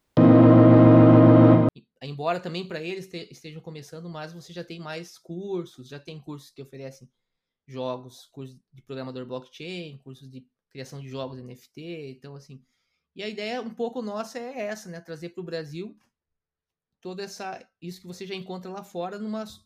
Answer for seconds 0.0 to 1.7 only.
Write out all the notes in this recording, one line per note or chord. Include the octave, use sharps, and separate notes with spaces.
A#2 E3 C4 D#4